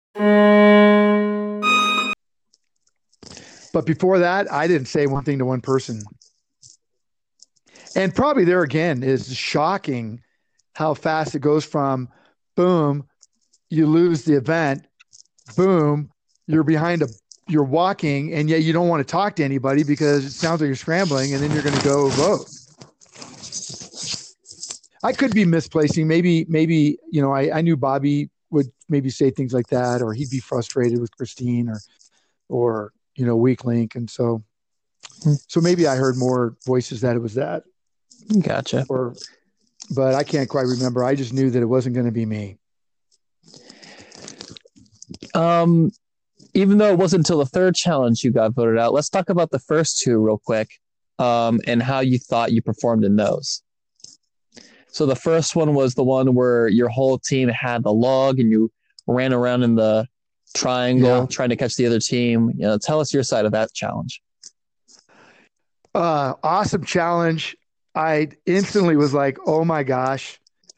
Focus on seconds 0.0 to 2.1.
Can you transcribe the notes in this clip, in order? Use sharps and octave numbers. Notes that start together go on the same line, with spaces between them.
G#3
D#6